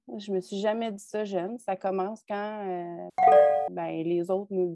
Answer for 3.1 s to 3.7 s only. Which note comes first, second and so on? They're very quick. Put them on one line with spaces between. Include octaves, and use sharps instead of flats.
F#5 F5 A4 D5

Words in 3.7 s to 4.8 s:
ben, les autres nous le